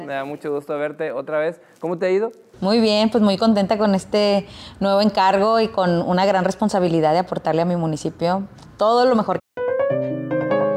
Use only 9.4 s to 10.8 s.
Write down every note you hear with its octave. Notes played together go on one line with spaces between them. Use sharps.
B4
C5
C#5
C3 D5
D#3
D#3 C5
C5
G#3 C#5
C#5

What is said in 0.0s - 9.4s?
Me da mucho gusto verte otra vez. ¿Cómo te ha ido? Muy bien, pues muy contenta con este nuevo encargo y con una gran responsabilidad de aportarle a mi municipio todo lo mejor